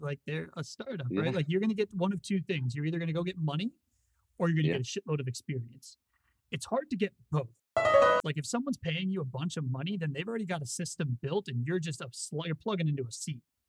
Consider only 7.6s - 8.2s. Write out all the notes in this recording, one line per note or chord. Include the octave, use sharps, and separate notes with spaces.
E5
D#5
C#5
B4 D#5